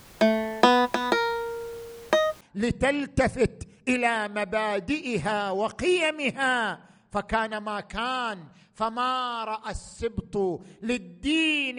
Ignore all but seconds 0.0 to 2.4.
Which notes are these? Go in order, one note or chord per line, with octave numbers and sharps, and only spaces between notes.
A3
B3
B3
A#4
D#5